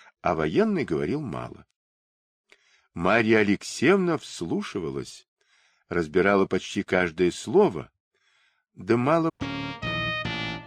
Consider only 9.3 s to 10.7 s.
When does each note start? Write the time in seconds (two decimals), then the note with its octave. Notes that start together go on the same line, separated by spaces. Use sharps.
9.41 D1 A#3 C#4
9.82 A#1 D#2 E3 D#5
10.25 A1 A#2 D4